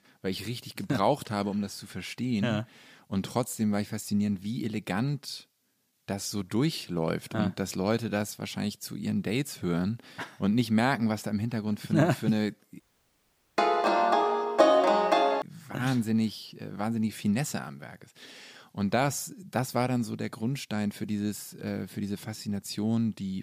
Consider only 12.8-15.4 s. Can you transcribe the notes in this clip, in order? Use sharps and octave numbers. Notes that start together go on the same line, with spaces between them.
F4 G#4 A4 B4 F5
G3 A#3 D4 D#4 F4
A#3 G#4
C#4 F4 F#4 D#5
F#3 G#3
C#4 G#4 F5 A5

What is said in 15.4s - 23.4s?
wahnsinnig, äh, wahnsinnig Finesse am Werk ist. Und das, das war dann so der Grundstein für dieses, äh, für diese Faszination, die